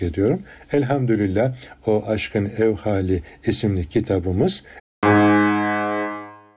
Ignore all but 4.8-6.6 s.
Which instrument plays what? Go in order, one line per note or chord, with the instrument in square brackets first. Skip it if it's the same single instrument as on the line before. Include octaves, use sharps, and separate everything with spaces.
[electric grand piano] G#2 G#5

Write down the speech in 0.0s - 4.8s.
ediyorum. Elhamdülillah o Aşkın Ev Hali isimli kitabımız